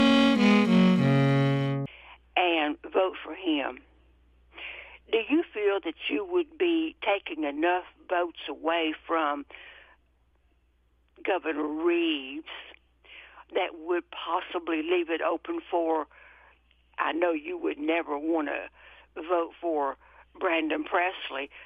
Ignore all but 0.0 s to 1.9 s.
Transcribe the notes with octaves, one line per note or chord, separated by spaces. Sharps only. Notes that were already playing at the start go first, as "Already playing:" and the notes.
Already playing: A#3 C#4
G#3 B3
F#3 A#3
C#3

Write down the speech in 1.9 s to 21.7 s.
and vote for him, do you feel that you would be taking enough votes away from Governor Reeves, that would possibly leave it open for. I know you would never want to vote for Brandon Presley.